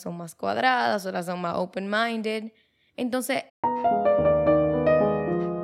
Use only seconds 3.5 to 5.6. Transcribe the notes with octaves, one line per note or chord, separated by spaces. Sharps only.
B3 A#5
F5
G#3
D5
D#2
D5
D#3 D5
B3
D#5
G#3
F3